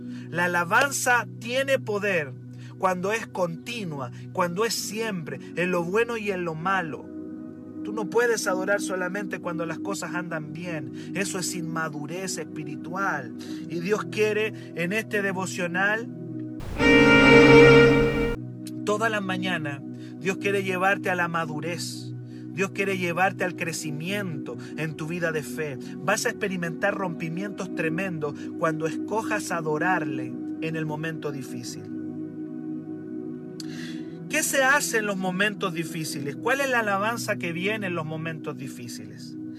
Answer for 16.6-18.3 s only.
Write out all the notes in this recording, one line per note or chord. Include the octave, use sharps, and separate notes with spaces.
C#3 A3 C4 D4 A#4